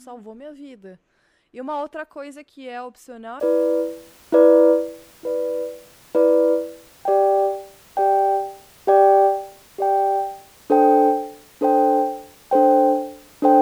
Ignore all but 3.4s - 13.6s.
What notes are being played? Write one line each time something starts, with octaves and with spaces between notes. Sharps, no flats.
E4 B4 D5
E4 B4 D5
E4 B4 D5
E4 B4 D5
G4 D5 G5
G4 D5 G5
G4 D5 G5
G4 D5 G5
D4 A4 C5 G5
D4 A4 C5 G5
D4 A4 C5 G5
D4 A4 C5 G5